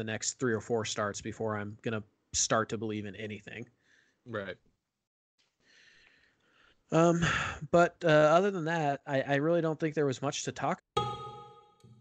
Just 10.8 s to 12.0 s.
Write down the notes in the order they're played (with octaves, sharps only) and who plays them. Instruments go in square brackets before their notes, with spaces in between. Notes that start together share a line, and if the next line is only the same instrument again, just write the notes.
[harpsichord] G#4